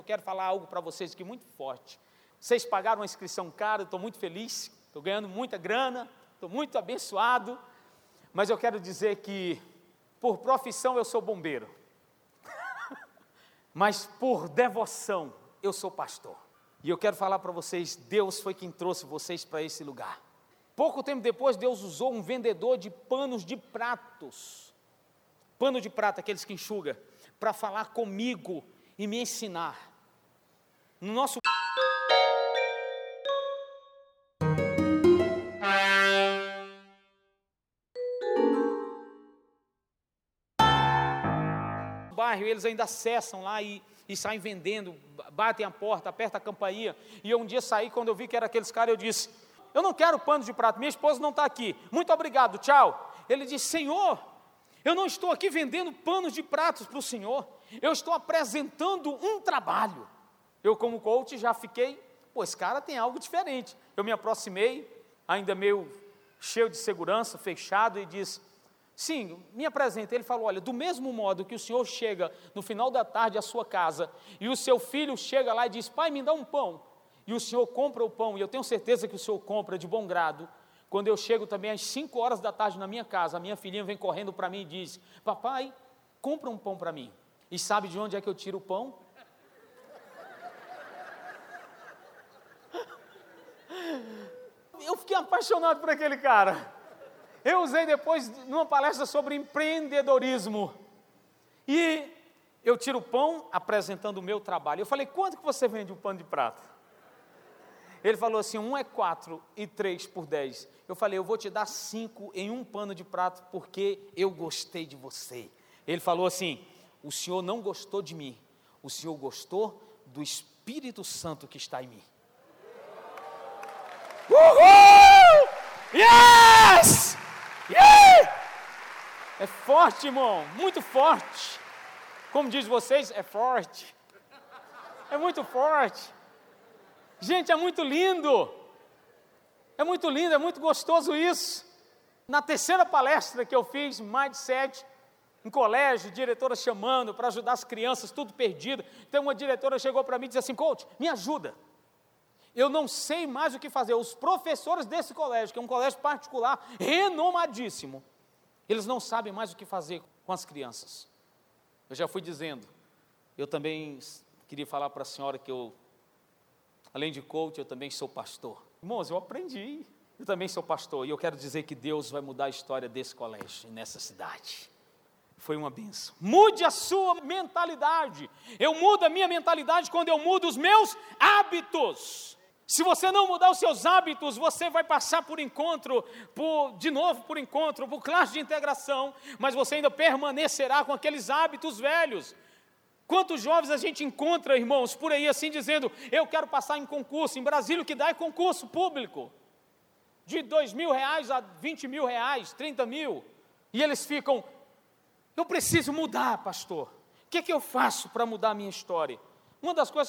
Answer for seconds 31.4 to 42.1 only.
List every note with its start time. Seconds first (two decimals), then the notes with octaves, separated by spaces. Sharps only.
31.45 A#5 C6 E6 F#6 G#6 E7
31.77 C5 D#6 G#6
32.09 A#4 C#5 D#5 F5 F#5 A#5
32.55 C5 A#6 D7
33.25 C#5 C#6
34.41 D#3
34.58 C#5
34.78 D#4
35.04 F4
35.19 E5
35.63 G3
37.96 B4
38.21 F#4 G#4 A4 B4 G#5
38.36 A#3 C#4 D4 G#4 A#4 A5
38.53 G4 G#5 A5 C6 C#6 E6
40.59 C#2 A4
41.24 G#1